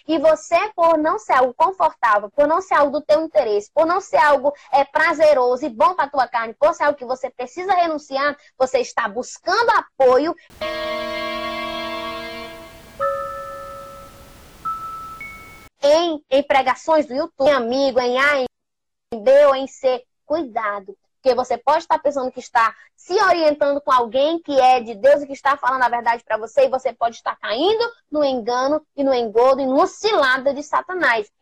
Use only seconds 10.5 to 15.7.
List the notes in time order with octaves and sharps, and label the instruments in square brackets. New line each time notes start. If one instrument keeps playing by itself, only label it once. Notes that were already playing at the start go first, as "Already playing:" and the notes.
[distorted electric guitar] A#3 [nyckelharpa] E4 [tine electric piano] D#5 [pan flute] C#6
[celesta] C#5 D#6 E6 A6
E6
C#7